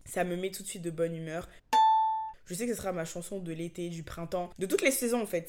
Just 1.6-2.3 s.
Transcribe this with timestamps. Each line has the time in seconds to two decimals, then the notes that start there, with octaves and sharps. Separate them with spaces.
1.73 A5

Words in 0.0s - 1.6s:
Ça me met tout de suite de bonne humeur.